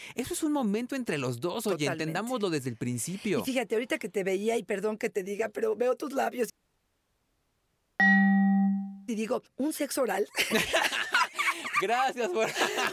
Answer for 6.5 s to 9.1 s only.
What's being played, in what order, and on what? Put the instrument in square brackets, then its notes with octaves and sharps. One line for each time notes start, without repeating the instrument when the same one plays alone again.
[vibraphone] G3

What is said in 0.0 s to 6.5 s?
Eso es un momento entre los dos, oye, Totalmente. entendámoslo desde el principio. Y fíjate, ahorita que te veía, y perdón que te diga, pero veo tus labios